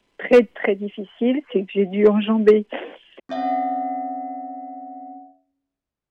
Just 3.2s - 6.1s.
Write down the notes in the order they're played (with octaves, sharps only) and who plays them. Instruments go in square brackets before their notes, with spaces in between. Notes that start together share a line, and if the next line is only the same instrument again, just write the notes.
[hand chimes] C4 C#4 E5 F#5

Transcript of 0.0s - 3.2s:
très, très difficile, c'est que j'ai dû enjamber